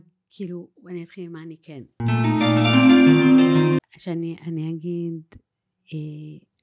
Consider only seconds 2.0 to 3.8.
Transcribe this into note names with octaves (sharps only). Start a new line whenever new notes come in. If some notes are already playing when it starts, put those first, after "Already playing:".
Already playing: A#2
A3
D#4
A#2 D5 F5
A3
D5 F5
C4
F4 D5 F5
D#3
C4
F4 C5 D#5
D#3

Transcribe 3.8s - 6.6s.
שאני אני אגיד אה,